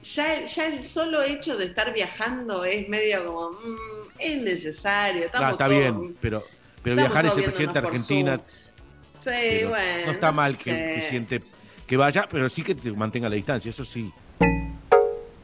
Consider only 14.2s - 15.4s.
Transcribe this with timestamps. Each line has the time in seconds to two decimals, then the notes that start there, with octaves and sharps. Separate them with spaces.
14.41 A#1 D#3 C#4 A5 B6 D#7
14.92 G#4 A#4 C#5 F#5